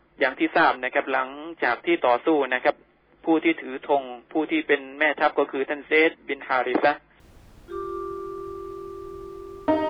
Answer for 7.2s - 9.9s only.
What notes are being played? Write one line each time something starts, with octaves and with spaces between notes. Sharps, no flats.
F4 G4 D6
D#4 G4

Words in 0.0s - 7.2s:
อย่างที่ทราบนะครับ หลังจากที่ต่อสู้นะครับผู้ที่ถือธงผู้ที่เป็นแม่ทัพก็คือท่านเซดบินฮาริฟะ